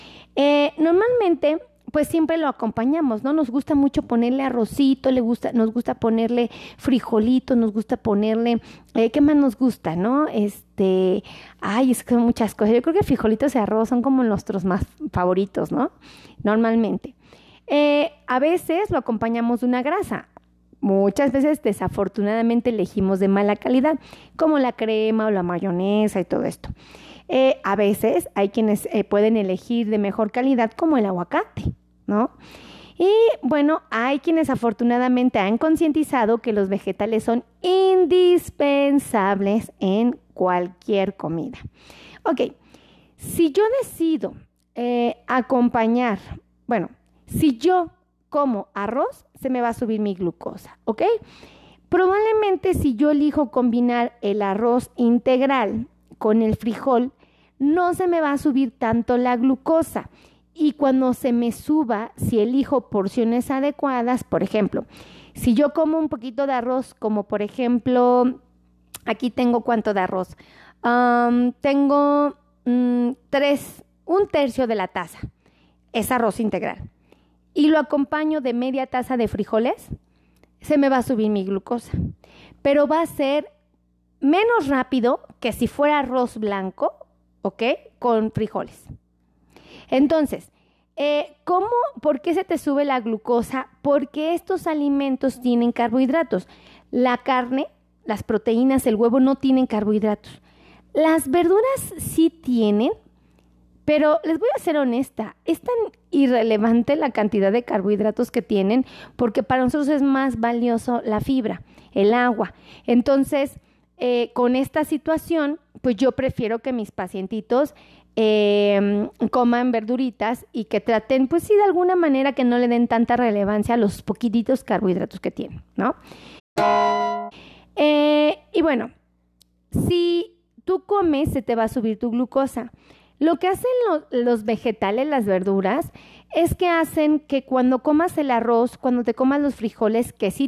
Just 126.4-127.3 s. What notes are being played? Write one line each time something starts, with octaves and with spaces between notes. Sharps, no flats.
G#3 F5 B5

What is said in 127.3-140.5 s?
Eh, y bueno, si tú comes, se te va a subir tu glucosa. Lo que hacen los vegetales, las verduras, es que hacen que cuando comas el arroz, cuando te comas los frijoles, que sí